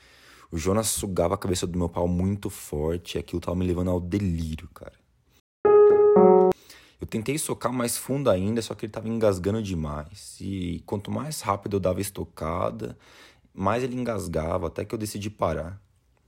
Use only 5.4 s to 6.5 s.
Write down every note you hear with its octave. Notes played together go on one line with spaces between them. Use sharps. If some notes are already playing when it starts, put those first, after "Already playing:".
G#4
G#4
F#3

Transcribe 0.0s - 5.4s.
O Jonas sugava a cabeça do meu pau muito forte e aquilo tava me levando ao delírio, cara.